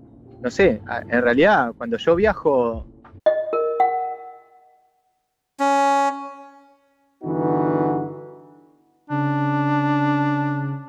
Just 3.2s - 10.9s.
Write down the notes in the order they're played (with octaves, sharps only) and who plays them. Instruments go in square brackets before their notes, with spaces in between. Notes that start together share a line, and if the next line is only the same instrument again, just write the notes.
[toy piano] D#5
A#4
F#5
[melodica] C#4
[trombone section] G2 D3 E3 B3 D#4 F#4
[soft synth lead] C#3 [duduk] D4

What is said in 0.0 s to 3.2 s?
no sé, en realidad cuando yo viajo,